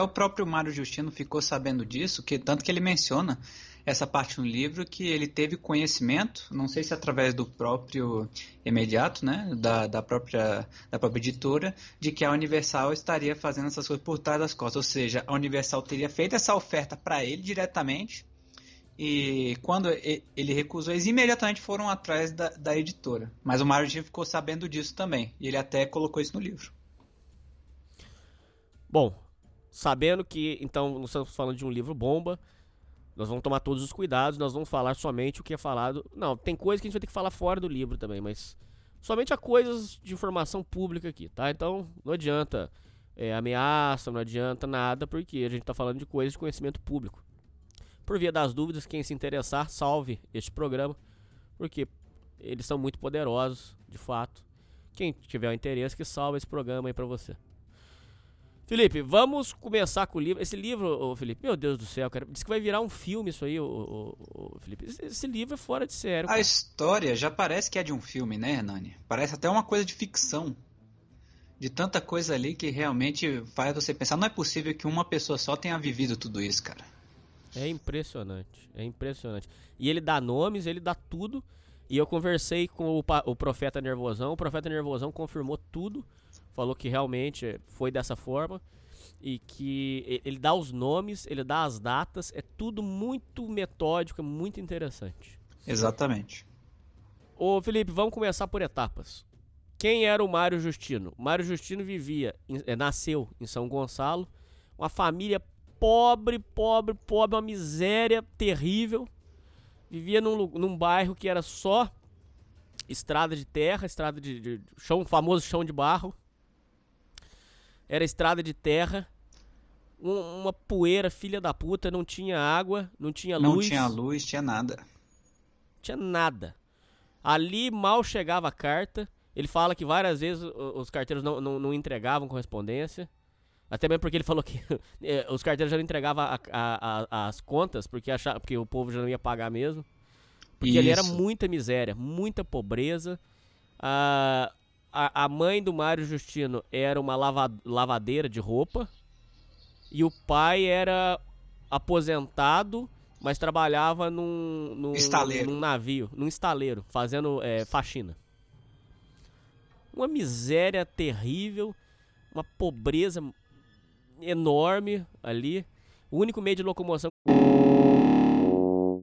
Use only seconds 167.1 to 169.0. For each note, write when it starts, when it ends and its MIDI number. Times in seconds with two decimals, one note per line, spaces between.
167.28 168.70 26
167.28 168.09 49
168.36 168.94 42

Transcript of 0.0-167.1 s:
o próprio Mário Justino ficou sabendo disso, que tanto que ele menciona essa parte no livro que ele teve conhecimento, não sei se através do próprio imediato, né, da, da própria da própria editora, de que a Universal estaria fazendo essas coisas por trás das costas, ou seja, a Universal teria feito essa oferta para ele diretamente. E quando ele recusou, eles imediatamente foram atrás da, da editora. Mas o Mário ficou sabendo disso também. E ele até colocou isso no livro. Bom, sabendo que então nós estamos falando de um livro bomba, nós vamos tomar todos os cuidados, nós vamos falar somente o que é falado. Não, tem coisas que a gente vai ter que falar fora do livro também, mas somente a coisas de informação pública aqui, tá? Então não adianta é, ameaça, não adianta nada, porque a gente está falando de coisas de conhecimento público. Por via das dúvidas, quem se interessar, salve este programa, porque eles são muito poderosos, de fato. Quem tiver interesse, que salve esse programa aí para você. Felipe, vamos começar com o livro. Esse livro, ô, Felipe, meu Deus do céu, cara. Diz que vai virar um filme isso aí, ô, ô Felipe. Esse, esse, livro é fora de sério. Cara. A história já parece que é de um filme, né, Hernani? Parece até uma coisa de ficção. de tanta coisa ali que realmente faz você pensar, não é possível que uma pessoa só tenha vivido tudo isso, cara. É impressionante, é impressionante. E ele dá nomes, ele dá tudo. E eu conversei com o, o Profeta Nervosão, o Profeta Nervosão confirmou tudo, falou que realmente foi dessa forma e que ele dá os nomes, ele dá as datas, é tudo muito metódico, é muito interessante. Exatamente. Ô Felipe, vamos começar por etapas. Quem era o Mário Justino? O Mário Justino vivia, é, nasceu em São Gonçalo, uma família pobre, pobre, pobre, uma miséria terrível. Vivia num, num bairro que era só estrada de terra, estrada de, de, de chão, famoso chão de barro. Era estrada de terra. Um, uma poeira, filha da puta, não tinha água, não tinha não luz. Não tinha luz, tinha nada. Tinha nada. Ali mal chegava a carta. Ele fala que várias vezes os carteiros não, não, não entregavam correspondência. Até mesmo porque ele falou que eh, os carteiros já não entregavam a, a, a, as contas, porque, achava, porque o povo já não ia pagar mesmo. Porque ele era muita miséria, muita pobreza. A, a, a mãe do Mário Justino era uma lava, lavadeira de roupa. E o pai era aposentado, mas trabalhava num, num, num navio, num estaleiro, fazendo é, faxina. Uma miséria terrível, uma pobreza enorme ali. O único meio de locomoção